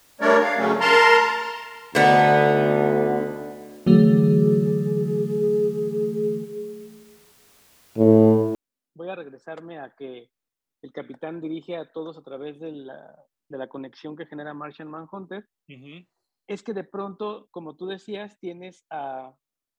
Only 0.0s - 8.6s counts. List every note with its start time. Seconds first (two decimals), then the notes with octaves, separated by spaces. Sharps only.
0.21 G3 A3 D4 A#4 C#5 D5
0.43 F5
0.57 C#3 F#3 A3 C#4
0.81 A#4 A5 A#5 C6
1.95 D2 D3 B3 D#4
3.86 D3 E3 F#3 A3 G#4
7.97 A2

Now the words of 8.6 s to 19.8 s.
voy a regresarme a que el capitán dirige a todos a través de la, de la conexión que genera Martian Manhunter, es que de pronto, como tú decías, tienes a,